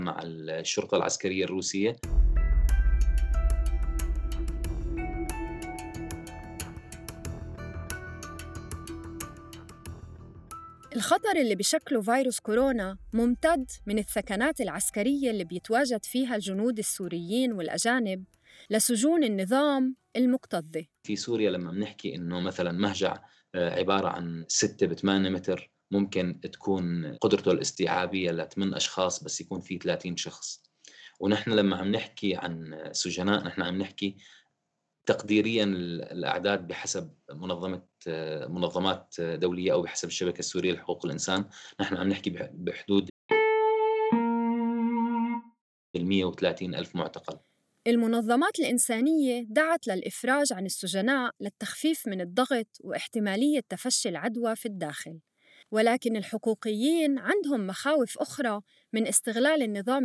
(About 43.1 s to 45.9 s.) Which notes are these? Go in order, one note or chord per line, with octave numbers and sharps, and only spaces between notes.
A4
A#3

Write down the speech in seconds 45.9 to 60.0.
ال 130 ألف معتقل. المنظمات الإنسانية دعت للإفراج عن السجناء للتخفيف من الضغط واحتمالية تفشي العدوى في الداخل. ولكن الحقوقيين عندهم مخاوف أخرى من استغلال النظام